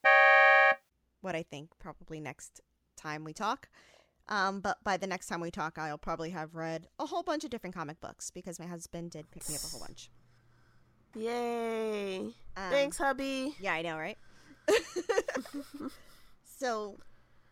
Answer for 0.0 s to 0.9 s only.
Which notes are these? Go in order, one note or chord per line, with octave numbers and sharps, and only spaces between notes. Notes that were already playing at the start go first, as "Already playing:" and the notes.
C#5 D#5 G5